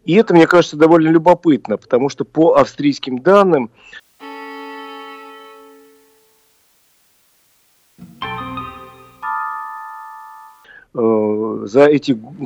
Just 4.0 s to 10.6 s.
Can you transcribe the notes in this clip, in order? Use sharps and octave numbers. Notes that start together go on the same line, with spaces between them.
C#4 A4
E3 A#3
E1 B1 A4 G5 C6
C4 D#6
G4 D#6
A5 B5 D6 D#6 F6 A6